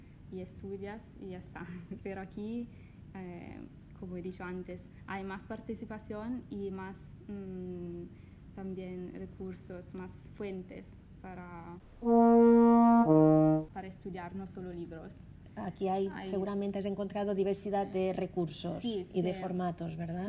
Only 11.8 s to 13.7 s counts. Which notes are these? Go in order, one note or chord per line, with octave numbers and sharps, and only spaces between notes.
A#3
D#3